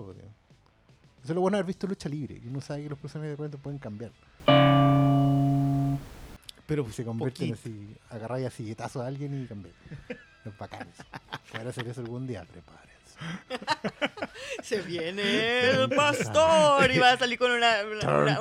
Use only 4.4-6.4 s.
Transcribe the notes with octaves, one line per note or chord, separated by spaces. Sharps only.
C#3 D5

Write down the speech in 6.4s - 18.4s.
Pero Y se convierten así, agarráis a siguetazo a alguien y cambiar. Es bacán eso. Poder hacer eso algún día, prepárense. Se viene el pastor y va a salir con una,